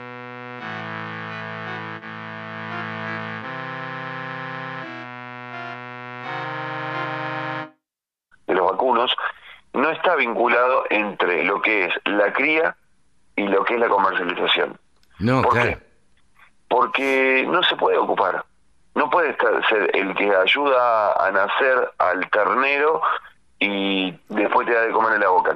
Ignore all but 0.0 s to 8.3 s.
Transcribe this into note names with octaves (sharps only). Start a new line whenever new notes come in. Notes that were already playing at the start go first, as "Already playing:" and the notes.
Already playing: B2
A2 E3 F#4
B4
F#4
A2 E3
F4
E4
C3 E3
B2 E4
F4
C3 D#3 F#4
F4